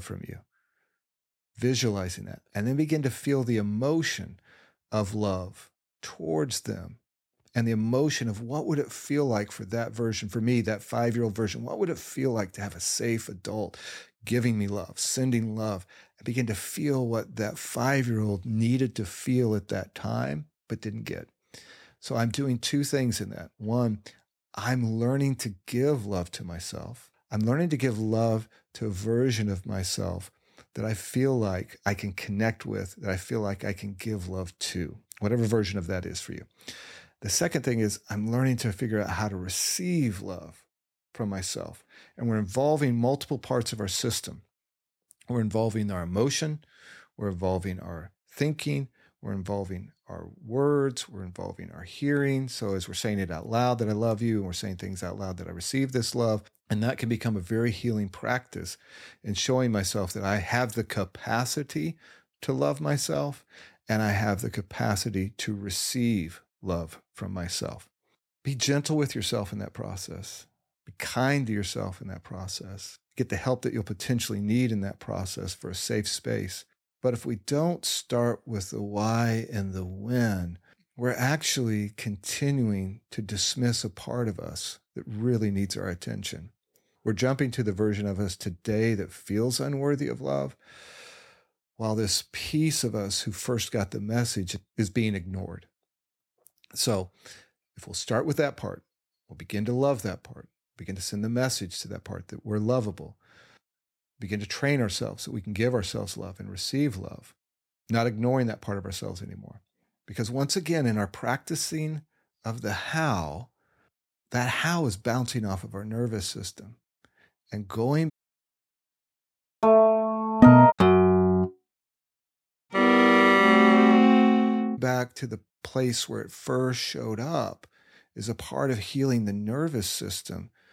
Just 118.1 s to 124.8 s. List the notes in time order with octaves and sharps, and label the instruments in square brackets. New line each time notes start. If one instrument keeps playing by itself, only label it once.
[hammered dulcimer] A3
[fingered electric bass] B2 B3 [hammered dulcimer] A#4 D#5
[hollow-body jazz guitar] F#2
[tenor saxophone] G3 [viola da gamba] B3 E4 A#4
[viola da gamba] A3 C4 F#4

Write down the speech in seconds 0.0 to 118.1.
from you, visualizing that, and then begin to feel the emotion of love towards them and the emotion of what would it feel like for that version, for me, that five year old version, what would it feel like to have a safe adult giving me love, sending love. I begin to feel what that five year old needed to feel at that time, but didn't get. So I'm doing two things in that. One, I'm learning to give love to myself. I'm learning to give love to a version of myself that I feel like I can connect with, that I feel like I can give love to, whatever version of that is for you. The second thing is I'm learning to figure out how to receive love from myself. And we're involving multiple parts of our system. We're involving our emotion, we're involving our thinking, we're involving our words, we're involving our hearing. So as we're saying it out loud that I love you, and we're saying things out loud that I receive this love, and that can become a very healing practice in showing myself that I have the capacity to love myself and I have the capacity to receive love from myself. Be gentle with yourself in that process. Be kind to yourself in that process. Get the help that you'll potentially need in that process for a safe space. But if we don't start with the why and the when, we're actually continuing to dismiss a part of us that really needs our attention. We're jumping to the version of us today that feels unworthy of love, while this piece of us who first got the message is being ignored. So, if we'll start with that part, we'll begin to love that part begin to send the message to that part that we're lovable, begin to train ourselves so we can give ourselves love and receive love, not ignoring that part of ourselves anymore. Because once again, in our practicing of the how, that how is bouncing off of our nervous system. And going